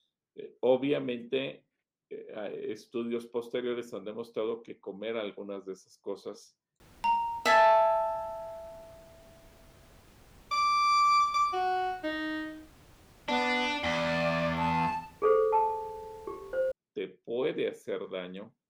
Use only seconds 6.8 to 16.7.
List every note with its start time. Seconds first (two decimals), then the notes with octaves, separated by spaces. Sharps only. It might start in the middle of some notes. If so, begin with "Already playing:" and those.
7.04 A#5
7.46 E5 G#5 A5
10.51 D6
11.34 D6
11.53 F#4
12.04 D#4
13.28 B3 D4
13.83 E2 D5
14.57 A5
15.22 G#4 A4 C5
15.52 A5
16.27 G4
16.53 C5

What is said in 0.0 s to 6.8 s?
Eh, obviamente, eh, estudios posteriores han demostrado que comer algunas de esas cosas